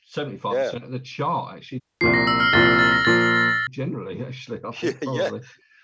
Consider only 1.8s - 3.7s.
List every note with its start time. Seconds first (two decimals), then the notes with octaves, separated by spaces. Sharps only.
2.01 C2 A#2 F3 C7
2.14 A#6
2.27 E6
2.40 F6
2.53 C2 A#2 F3 A6
2.66 A#6
2.79 A6
2.92 A#6
3.05 A#2 F3 A6